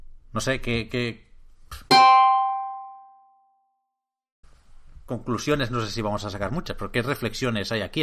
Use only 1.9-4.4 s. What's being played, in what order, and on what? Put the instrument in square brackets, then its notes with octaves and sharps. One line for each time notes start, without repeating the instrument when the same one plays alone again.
[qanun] G5 C6